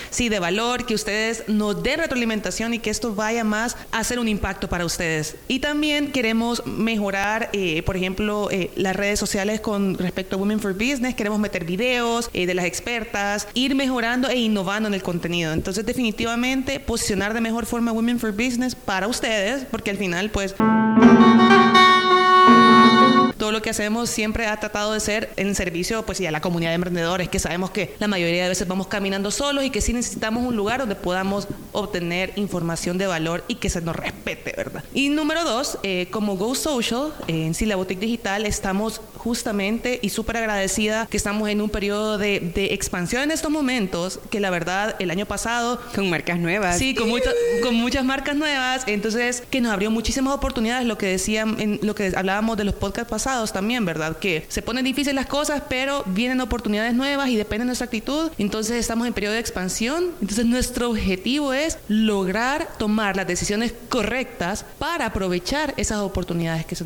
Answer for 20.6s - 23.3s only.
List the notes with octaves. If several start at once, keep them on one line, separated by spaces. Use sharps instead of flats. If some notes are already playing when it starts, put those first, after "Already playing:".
Already playing: A3
A3
A#3 G4
F#4
F#4
G4
F#4
F#4
F#4
A#3
A3
A#3
C4